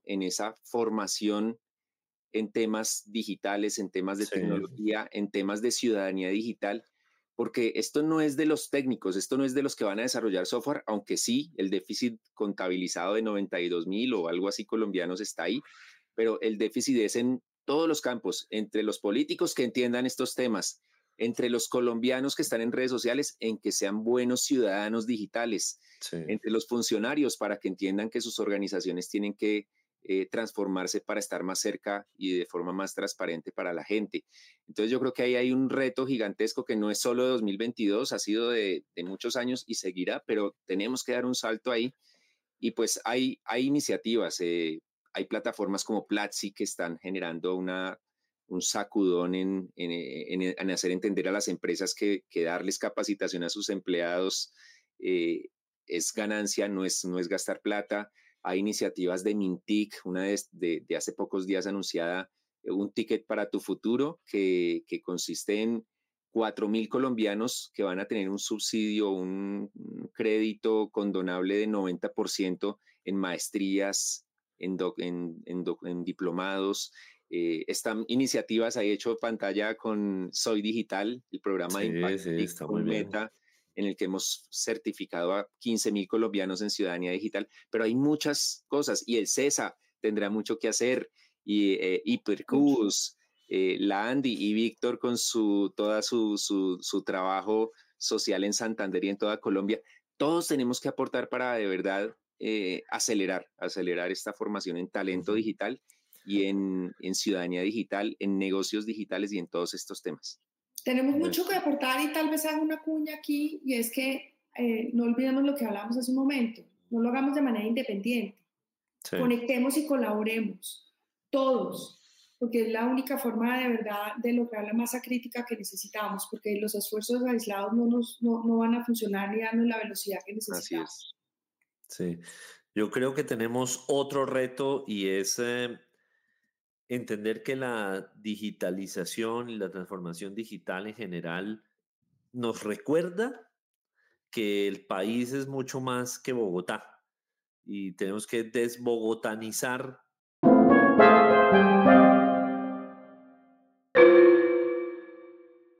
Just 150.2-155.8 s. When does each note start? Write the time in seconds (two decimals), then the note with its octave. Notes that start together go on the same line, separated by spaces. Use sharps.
150.43 A3 B3 C4 E4 F4
150.69 A#3 B3 C#4 C#5
150.98 A3 G#4 C5 E5 F5 A5
151.31 C5
151.52 G3 G4 D5 G5 G#5
151.85 C4 D5 D#5 F5 G5
153.95 E4 F4 B4 C5